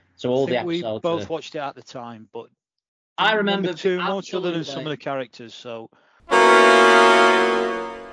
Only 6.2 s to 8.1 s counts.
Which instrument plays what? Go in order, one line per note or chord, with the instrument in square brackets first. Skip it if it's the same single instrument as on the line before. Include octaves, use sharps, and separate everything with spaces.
[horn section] F#3 A#3 B3 C#4 E4 F4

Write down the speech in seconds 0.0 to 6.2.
So all the think we both are- watched it at the time, but I didn't remember too much other than some of the characters. So